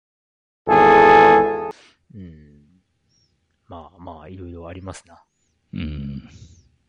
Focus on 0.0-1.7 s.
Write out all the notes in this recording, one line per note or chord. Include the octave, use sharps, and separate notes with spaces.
G#1 E2 G#4 A4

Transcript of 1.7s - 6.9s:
うん。まあまあ、いろいろありますな。うん。